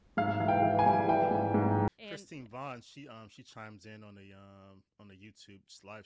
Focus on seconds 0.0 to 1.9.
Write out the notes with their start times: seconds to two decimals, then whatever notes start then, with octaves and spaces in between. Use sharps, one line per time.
0.17 G#2 F5
0.40 E3 F5
0.48 G5
0.63 E3
0.79 G#5
0.86 G3
1.08 E3 G5
1.31 G#2
1.54 G#2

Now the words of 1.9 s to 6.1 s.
And- Christine Vaughn, she um she chimes in on the um on the YouTube live